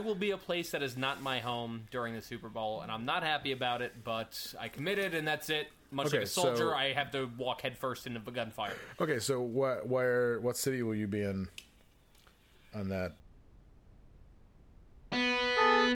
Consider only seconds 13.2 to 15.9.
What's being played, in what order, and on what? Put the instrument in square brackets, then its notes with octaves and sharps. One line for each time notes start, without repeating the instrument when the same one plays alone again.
[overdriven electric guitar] B3
[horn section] G#4 A4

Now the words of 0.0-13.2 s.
will be a place that is not my home during the Super Bowl, and I'm not happy about it. But I committed, and that's it. Much Okay, like a soldier, so- I have to walk headfirst into the gunfire. okay, so what, where, what city will you be in on that